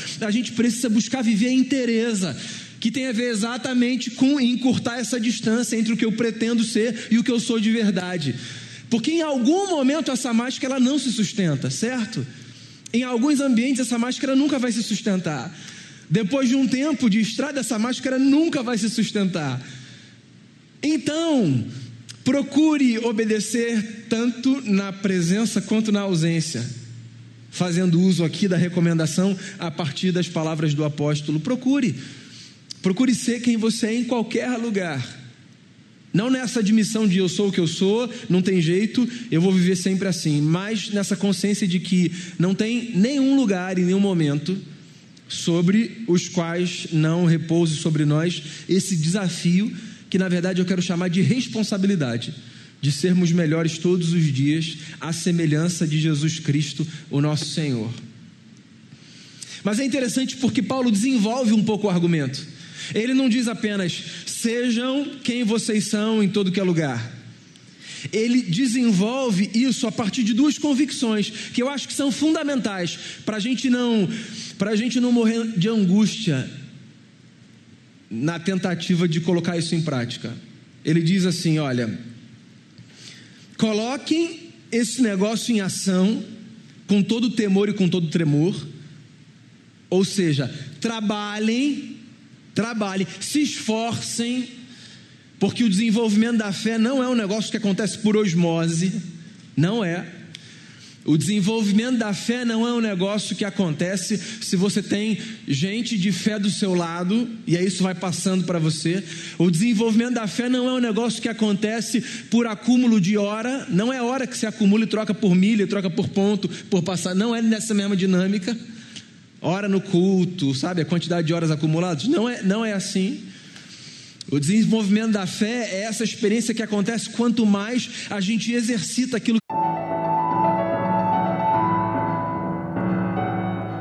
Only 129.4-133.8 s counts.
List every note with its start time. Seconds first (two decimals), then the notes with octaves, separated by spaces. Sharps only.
129.49 A1 A2 E3 A5
129.63 F#5
129.77 E5
129.91 A1 A2 E3
130.04 A5
130.18 B5
130.31 B1 A2 E3 A5
130.44 E5
130.58 C#5
130.72 B1 A2 E3 E5
130.85 A5
130.99 A5
131.12 B1 A2 E3 F#5
131.26 E5
131.39 A5
131.53 B1 A2 E3 B5
131.94 F#1 E2 E3
132.35 F#1 E2 E3
132.76 B1 A2 E3
133.16 B1 A2 E3 F#5
133.57 A2 E3